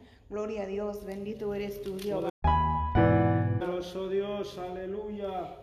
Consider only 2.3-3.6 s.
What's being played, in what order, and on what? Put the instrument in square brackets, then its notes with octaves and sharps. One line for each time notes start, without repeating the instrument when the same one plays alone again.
[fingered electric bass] D#2 [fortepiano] G#5 B5
[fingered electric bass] G#2 B2 [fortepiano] E3 D5 F#5